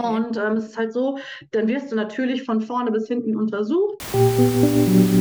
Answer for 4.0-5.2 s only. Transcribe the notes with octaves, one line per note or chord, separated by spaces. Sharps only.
A#2 G4
B3
D4
F#3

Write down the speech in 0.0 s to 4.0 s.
Und ähm, es ist halt so, dann wirst du natürlich von vorne bis hinten untersucht.